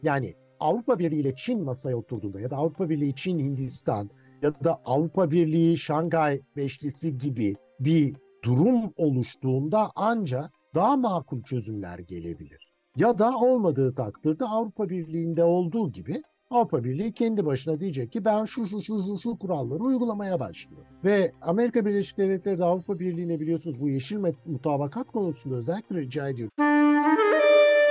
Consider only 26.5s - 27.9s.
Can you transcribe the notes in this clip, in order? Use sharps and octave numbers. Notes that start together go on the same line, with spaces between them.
D4
D4
D#4
A4
G#4
D#5
D5